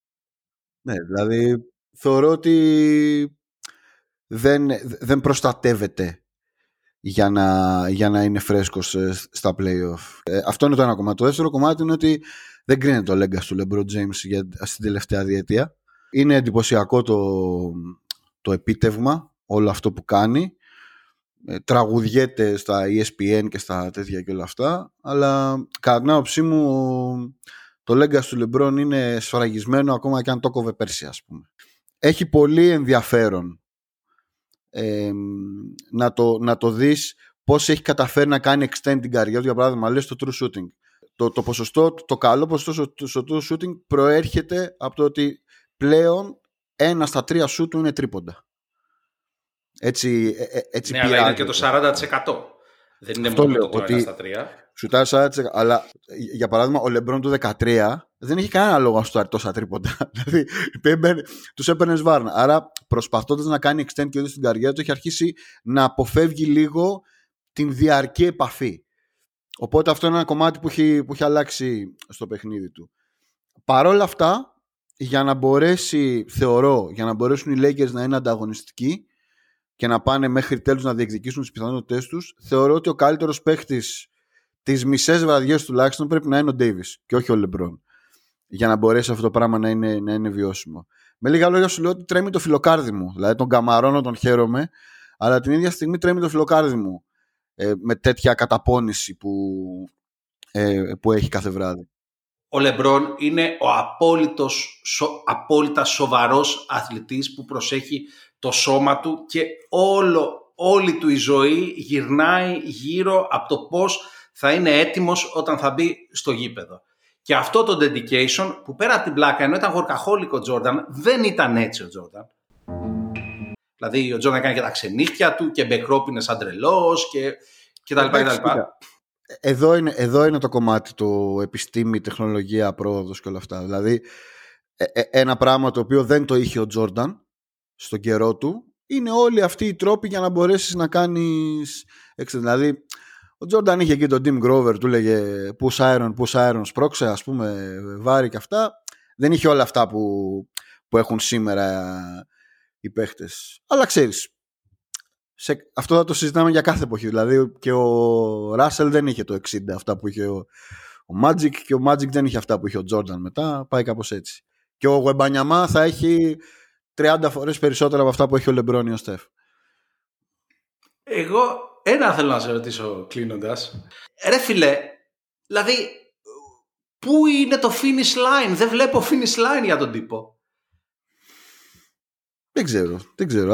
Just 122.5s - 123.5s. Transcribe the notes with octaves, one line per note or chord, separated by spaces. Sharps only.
F2
A2
D#7
G#2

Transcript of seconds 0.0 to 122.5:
Ναι, δηλαδή, θεωρώ ότι δεν, δεν προστατεύεται για να, για να είναι φρέσκος ε, στα playoff. Ε, αυτό είναι το ένα κομμάτι. Το δεύτερο κομμάτι είναι ότι δεν κρίνεται το λέγκας του LeBron James για, στην τελευταία διετία. Είναι εντυπωσιακό το, το επίτευγμα, όλο αυτό που κάνει. Ε, τραγουδιέται στα ESPN και στα τέτοια και όλα αυτά, αλλά κατά την άποψή μου το λέγκας του LeBron είναι σφραγισμένο ακόμα και αν το κόβε πέρσι ας πούμε. Έχει πολύ ενδιαφέρον να, το, να το δεις πώς έχει καταφέρει να κάνει extend την καριέρα του, για παράδειγμα, λες το true shooting. Το, το ποσοστό, το καλό ποσοστό στο, true shooting προέρχεται από το ότι πλέον ένα στα τρία σου του είναι τρίποντα. Έτσι, ε, ε, έτσι ναι, αλλά είναι και το 40%. Δεν είναι Αυτό μόνο το ότι στα τρία. Σουτάρει 40%. Αλλά για παράδειγμα, ο Λεμπρόν του 13 δεν έχει κανένα λόγο να σουτάρει τόσα τρίποντα. δηλαδή, τους έπαιρνες βάρνα. Άρα, προσπαθώντας να κάνει extend και στην καριέρα του, έχει αρχίσει να αποφεύγει λίγο την διαρκή επαφή. Οπότε αυτό είναι ένα κομμάτι που έχει, που έχει αλλάξει στο παιχνίδι του. Παρ' όλα αυτά, για να μπορέσει, θεωρώ, για να μπορέσουν οι Lakers να είναι ανταγωνιστικοί, και να πάνε μέχρι τέλους να διεκδικήσουν τις πιθανότητες τους, θεωρώ ότι ο καλύτερος παίχτης τις μισές βραδιές τουλάχιστον πρέπει να είναι ο Ντέιβις και όχι ο Λεμπρόν για να μπορέσει αυτό το πράγμα να είναι, να είναι βιώσιμο. Με λίγα λόγια σου λέω ότι τρέμει το φιλοκάρδι μου. Δηλαδή τον καμαρώνω, τον χαίρομαι, αλλά την ίδια στιγμή τρέμει το φιλοκάρδι μου ε, με τέτοια καταπώνηση που, ε, που έχει κάθε βράδυ. Ο Λεμπρόν είναι ο απόλυτος, σο, απόλυτα σοβαρός αθλητής που προσέχει το σώμα του και όλο, όλη του η ζωή γυρνάει γύρω από το πώς θα είναι έτοιμος όταν θα μπει στο γήπεδο. Και αυτό το dedication που πέρα από την πλάκα ενώ ήταν γορκαχόλικο ο Τζόρνταν δεν ήταν έτσι ο Τζόρνταν.